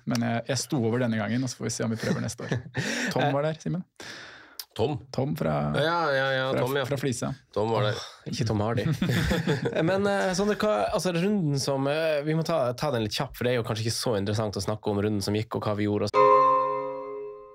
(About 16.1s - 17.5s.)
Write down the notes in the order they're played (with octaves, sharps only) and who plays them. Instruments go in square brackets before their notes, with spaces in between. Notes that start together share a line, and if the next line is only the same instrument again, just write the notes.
[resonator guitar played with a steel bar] C#3 C5 [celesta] G#4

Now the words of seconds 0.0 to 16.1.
Men jeg, jeg sto over denne gangen, og så får vi se om vi prøver neste år. Tom var der, Simen. Tom. Tom fra, Ja, ja, ja, fra, Tom, ja. fra Flisa. Tom var det. Ikke Tom Hardy. Men sånn, altså runden som eh, Vi må ta, ta den litt kjapp, for det er jo kanskje ikke så interessant å snakke om runden som gikk og hva vi gjorde.